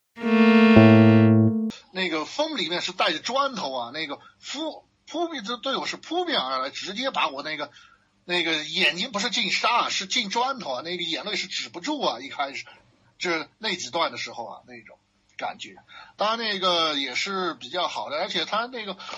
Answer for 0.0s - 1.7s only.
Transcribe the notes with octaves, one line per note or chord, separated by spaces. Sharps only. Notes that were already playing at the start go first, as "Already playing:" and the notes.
A3 A#3
A2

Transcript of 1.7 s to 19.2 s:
那个风里面是带着砖头啊，那个扑扑面这对我是扑面而来，直接把我那个那个眼睛不是进沙是进砖头啊，那个眼泪是止不住啊，一开始这那几段的时候啊那种感觉，当然那个也是比较好的，而且他那个